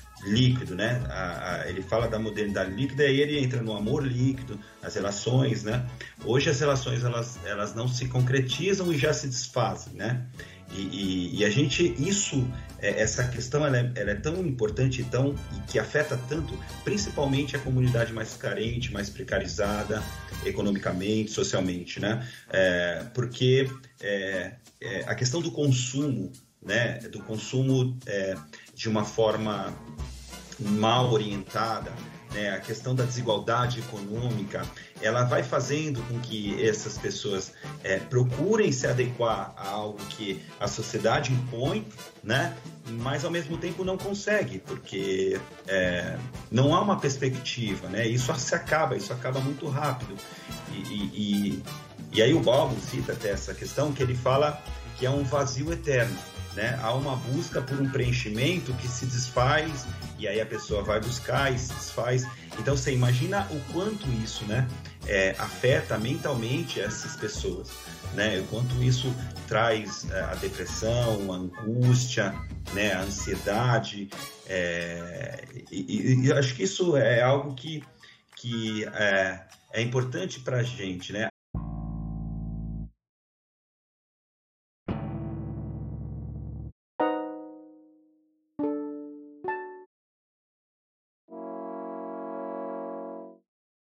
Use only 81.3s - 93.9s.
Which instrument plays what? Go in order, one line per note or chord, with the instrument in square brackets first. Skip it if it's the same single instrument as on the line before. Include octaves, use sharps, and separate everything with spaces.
[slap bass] A1 D3
C#2 A2 D#3 E3
[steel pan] D#4 B4 C5 D#5 F#5 A#5
D4 A4
F#4 A5
[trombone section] F#3 A#3 C#4 E4